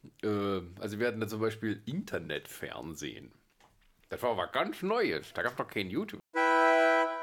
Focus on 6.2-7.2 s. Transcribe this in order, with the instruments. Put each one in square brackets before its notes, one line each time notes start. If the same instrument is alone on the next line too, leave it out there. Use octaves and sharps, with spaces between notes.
[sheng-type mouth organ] E4 B4 E5 G5